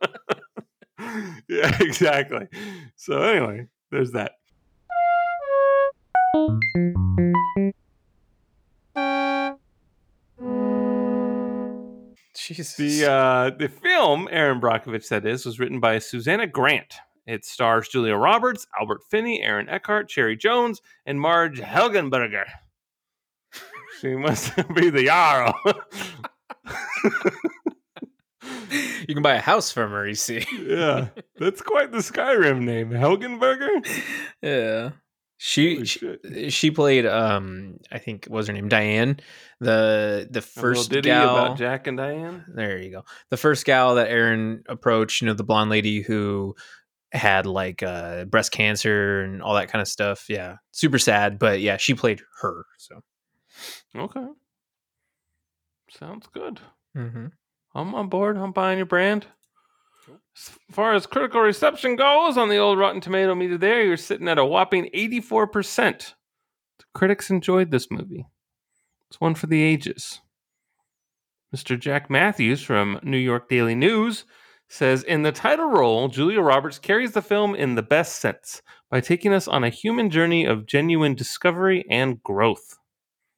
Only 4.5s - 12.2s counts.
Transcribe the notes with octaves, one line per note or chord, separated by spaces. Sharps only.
F5
C#5
F#5
D#4
A2
C7
F3
F#2
F3
B5
G3
C#4 G5
G#3 B3